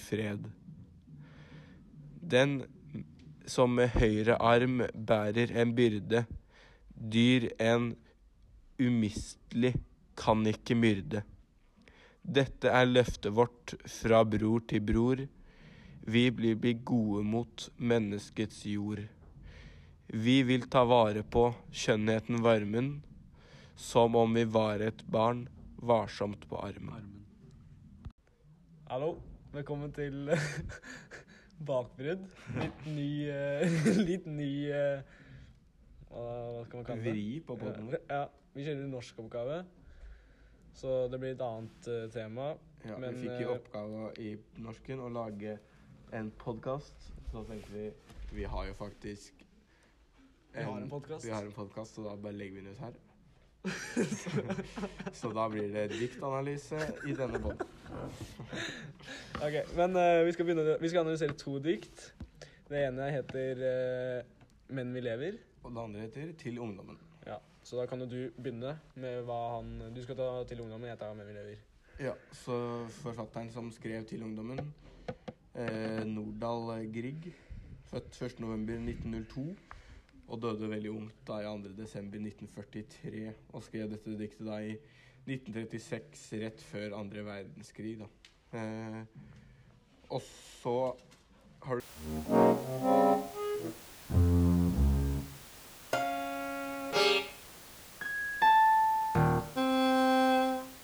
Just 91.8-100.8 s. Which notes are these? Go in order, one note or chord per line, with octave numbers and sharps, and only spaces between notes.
D#2
B2 F#3 G#3 A#3 C#4 D#4
C3
C#3 G3 C4
G#4
A#2 E3
F2
C#2
C#4 F5
G3 A#3 C#4 G#4
G#6
A5
D#1
C4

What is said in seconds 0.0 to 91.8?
fred. Den som med høyre arm bærer en byrde, dyr en umistelig, kan ikke myrde. Dette er løftet vårt fra bror til bror. Vi blir bli gode mot menneskets jord. Vi vil ta vare på skjønnheten varmen, som om vi var et barn, varsomt på armen. Hallo, velkommen til Bakbrudd. Litt ny uh, Litt ny uh, hva, skal man kalle det? Vri på podden Ja, Ja, vi kjører norskoppgave. Så det blir et annet uh, tema. Ja, Men, vi fikk i oppgave i norsken å lage en podkast. Så tenkte vi Vi har jo faktisk Vi har en podcast. Vi har en podkast, så da bare legger vi den ut her. så da blir det diktanalyse i denne båten. Ok, men uh, vi, skal begynne, vi skal analysere to dikt. Det ene heter uh, 'Menn vi lever'. Og det andre heter Til ungdommen. Ja, Så da kan jo du begynne med hva han Du skal ta 'Til ungdommen', jeg tar 'Menn vi lever'. Ja, så forfatteren som skrev til ungdommen, uh, Nordahl Grieg, født 1.11.1902 og døde veldig ungt da i 2.12.1943, og skrev dette diktet da i 1936, rett før andre verdenskrig. da. Eh, og så har